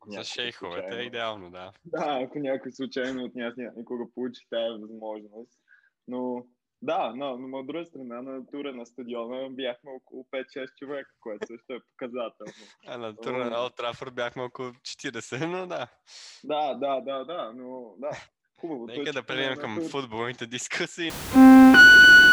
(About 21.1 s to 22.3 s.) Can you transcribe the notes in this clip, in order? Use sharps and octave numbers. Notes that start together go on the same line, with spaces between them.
C4
F#6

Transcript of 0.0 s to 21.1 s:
За шейховете е идеално, да. Да, ако някой случайно от нас някога получи тази възможност. Но да, но, но от друга страна на тура на стадиона бяхме около 5-6 човека, което също е показателно. А на тура на Олд бяхме около 40, но да. Да, да, да, да, но да. Хубаво. Нека да преминем към футболните дискусии.